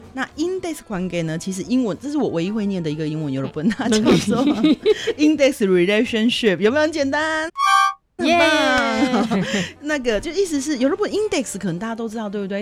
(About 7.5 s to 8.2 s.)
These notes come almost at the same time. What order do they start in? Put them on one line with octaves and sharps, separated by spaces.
C#6 D6 G5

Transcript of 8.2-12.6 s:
很棒。那个就意思是有了不 index 可能大家都知道对不对？